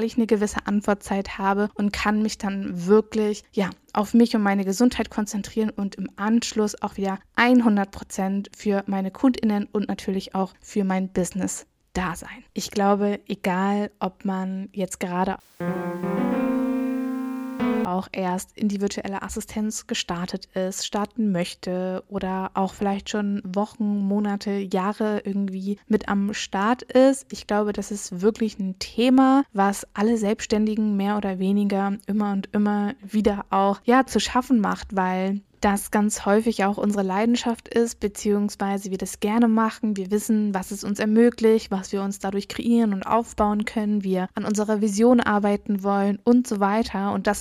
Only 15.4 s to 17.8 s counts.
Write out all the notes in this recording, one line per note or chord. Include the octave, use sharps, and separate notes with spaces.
F3
F#3
F3
F3 G3
B3 C#4
A#3 C4
A3 B3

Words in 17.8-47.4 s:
auch erst in die virtuelle Assistenz gestartet ist, starten möchte oder auch vielleicht schon Wochen, Monate, Jahre irgendwie mit am Start ist, ich glaube, das ist wirklich ein Thema, was alle Selbstständigen mehr oder weniger immer und immer wieder auch ja zu schaffen macht, weil das ganz häufig auch unsere Leidenschaft ist, beziehungsweise wir das gerne machen. Wir wissen, was es uns ermöglicht, was wir uns dadurch kreieren und aufbauen können, wir an unserer Vision arbeiten wollen und so weiter. Und das